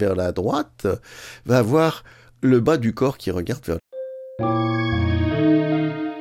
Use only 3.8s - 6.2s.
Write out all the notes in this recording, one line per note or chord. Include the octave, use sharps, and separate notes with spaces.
C5
A#2 A#3 E4 C#5 G5 C#6 D6 G#6
F2 G3 D#4 F5
B2 D#3 C#4 A4 E5
F5